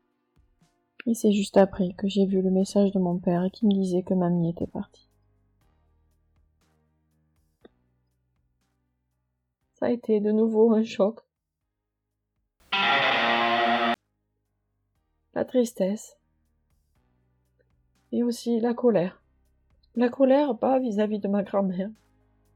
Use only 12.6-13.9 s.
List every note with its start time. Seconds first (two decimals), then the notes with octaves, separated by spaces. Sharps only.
12.73 G3
12.82 A#2
12.92 C#3
13.02 C3
13.11 A#2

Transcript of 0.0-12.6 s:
Et c'est juste après que j'ai vu le message de mon père qui me disait que mamie était partie. Ça a été de nouveau un choc.